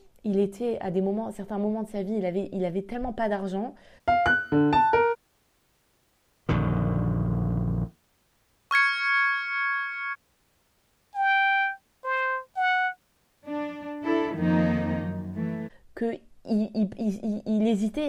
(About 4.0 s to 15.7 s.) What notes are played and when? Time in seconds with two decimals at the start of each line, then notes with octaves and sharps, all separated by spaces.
4.08 F5
4.26 F#6
4.52 D3
4.73 A5
4.93 A#4
6.49 A#1 F#2 D3 D#3
8.71 C#6 F6 G#6 C#7
11.15 G5
12.04 C5
12.56 F#5
13.46 D4
14.03 D4 E4 A4
14.34 F2 D#3 F3 A#3 D#4
15.03 F#2
15.35 E3 A3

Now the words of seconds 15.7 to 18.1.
que il, hésitait.